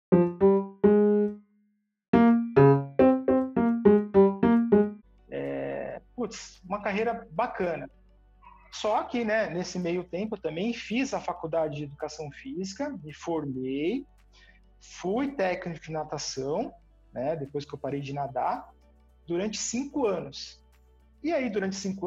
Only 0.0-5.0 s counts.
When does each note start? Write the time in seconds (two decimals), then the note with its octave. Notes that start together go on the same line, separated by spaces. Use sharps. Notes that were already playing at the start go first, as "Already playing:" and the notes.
0.12 F3
0.41 G3
0.84 G#3
2.13 A#3
2.56 C#3
2.99 C4
3.28 C4
3.56 A#3
3.85 G#3
4.14 G3
4.43 A#3
4.72 G#3